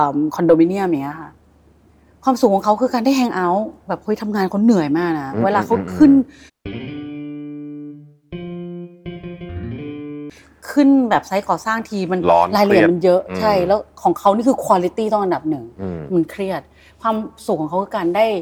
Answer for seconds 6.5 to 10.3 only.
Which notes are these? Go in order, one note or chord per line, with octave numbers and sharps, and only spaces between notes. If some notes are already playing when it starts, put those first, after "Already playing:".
G2
A#2
C3
D3
F3
F3
F3
F3
F2
G2
A#2
C3
D3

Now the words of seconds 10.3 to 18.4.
ขึ้นแบบไซต์ก่อสร้างทีมันรายละเอียดมันเยอะใช่ แล้วของเขานี่คือคุณภาพต้องอันดับหนึ่งมันเครียดความสุขของเขาคือการได้